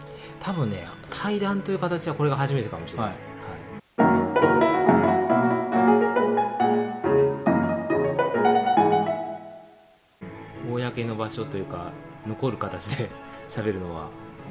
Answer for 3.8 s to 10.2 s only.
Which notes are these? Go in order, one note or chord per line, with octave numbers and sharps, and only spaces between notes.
F#2 D#3 F#3 A#3 A#4
B4
E2 D#3 F#3 A#3 A#4
E4
F#4
F#2 E3 A#3 G#4
E4
F#4
B2 F#3 A#3 E4
F#4
E4
A#2 F#3 A#3 F#4
G#4
A#4
A#2 G#3 B4
G#5
A#2 G#3 F#5
E2 C#3 G#3
F#2 E3 A#3 D#5
D#5
E2 C#3 E3 D#5
C#5
B4
A#2 G#3 A#4
F#5
F#5
F#5
G#2 E3 G#3 G#5
F#5
E5